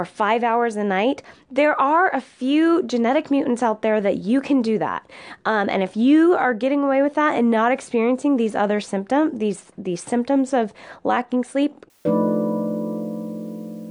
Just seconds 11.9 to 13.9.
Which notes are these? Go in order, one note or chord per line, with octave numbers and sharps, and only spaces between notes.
F3 A3 D4 D#4 B4 D5